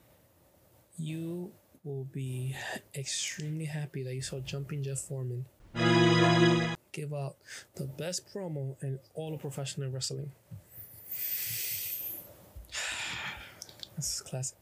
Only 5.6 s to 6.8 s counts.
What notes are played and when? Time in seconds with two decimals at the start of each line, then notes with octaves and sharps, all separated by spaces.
5.73 A#2 E3 F4 B5 D#6 G#6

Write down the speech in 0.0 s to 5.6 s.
You will be extremely happy that you saw Jumping Jeff Farmer